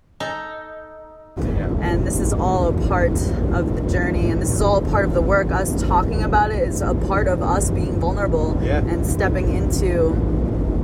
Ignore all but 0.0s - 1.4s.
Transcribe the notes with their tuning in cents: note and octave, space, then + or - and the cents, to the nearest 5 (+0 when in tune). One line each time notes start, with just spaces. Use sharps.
D#4 +5 A4 +0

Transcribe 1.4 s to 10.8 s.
yeah and this is all a part of the journey and this is all a part of the work us talking about it is a part of us being vulnerable Yeah. and stepping into